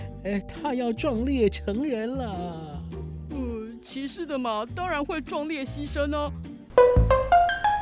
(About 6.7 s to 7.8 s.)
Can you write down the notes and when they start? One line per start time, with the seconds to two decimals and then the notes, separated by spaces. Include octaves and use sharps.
6.78 B4
6.96 A1
7.11 C5
7.32 F5
7.49 G6
7.64 G#5